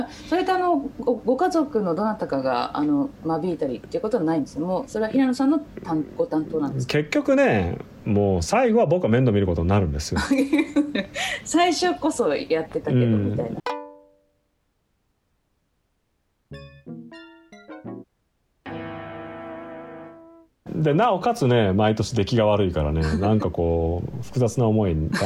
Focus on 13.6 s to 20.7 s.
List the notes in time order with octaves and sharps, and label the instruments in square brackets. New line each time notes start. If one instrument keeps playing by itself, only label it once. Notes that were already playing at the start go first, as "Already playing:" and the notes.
[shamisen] D4 B4
[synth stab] D2 C#3 C#5 A6 D#7
B2 E3 A#3
E4 A#5 F6 A6
G#3 F5 B6
C#4 D#4 A#4 C5 F#5
A#2 G3 B3 C#4 E4 F#4
[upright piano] G#1 D#2 E3 [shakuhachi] E4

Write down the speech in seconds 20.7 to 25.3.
うん、でなおかつね毎年出来が悪いからねなんかこう 複雑な思いに